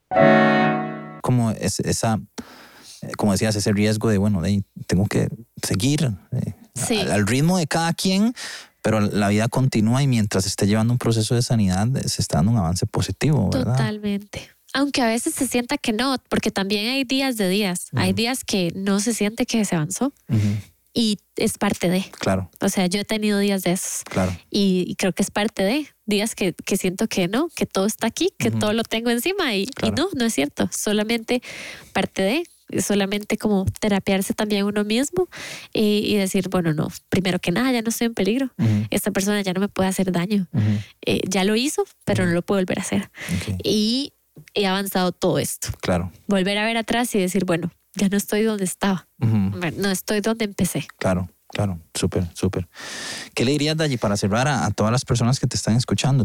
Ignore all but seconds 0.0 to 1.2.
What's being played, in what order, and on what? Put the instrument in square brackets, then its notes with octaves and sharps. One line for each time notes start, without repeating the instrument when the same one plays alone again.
[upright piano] F#5
[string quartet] D#3 A3 C#4 F#4 [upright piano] C#5 E5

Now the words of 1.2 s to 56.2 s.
como esa, eh, como decías, ese riesgo de, bueno, de, tengo que seguir eh, al, ritmo de cada quien, pero la vida continúa y mientras esté llevando un proceso de sanidad, se está dando un avance positivo, ¿verdad? Totalmente aunque a veces se sienta que no, porque también hay días de días. Hay días que no se siente que se avanzó. Y es parte de. Claro. O sea, yo he tenido días de esos. Claro. Y, creo que es parte de. Días que, siento que no, que todo está aquí, que todo lo tengo encima. Y, no, no es cierto. Solamente parte de. Solamente como terapiarse también uno mismo y, decir, bueno, no, primero que nada, ya no estoy en peligro. Esta persona ya no me puede hacer daño. Eh, ya lo hizo, pero no lo puede volver a hacer. Y he avanzado todo esto. Claro. Volver a ver atrás y decir, bueno, ya no estoy donde estaba. No estoy donde empecé. Claro. Claro, súper, súper. ¿Qué le dirías, allí para cerrar a, todas las personas que te están escuchando?